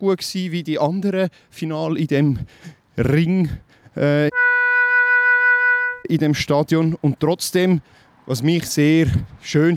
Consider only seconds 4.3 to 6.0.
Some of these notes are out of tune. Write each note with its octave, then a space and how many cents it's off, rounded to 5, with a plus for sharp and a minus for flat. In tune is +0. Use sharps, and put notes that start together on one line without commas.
B4 -5